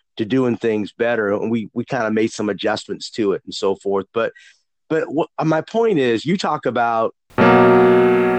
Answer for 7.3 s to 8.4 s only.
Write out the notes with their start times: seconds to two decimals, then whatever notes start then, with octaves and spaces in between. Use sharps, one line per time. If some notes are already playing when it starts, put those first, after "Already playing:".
7.38 B2 F#3 A#3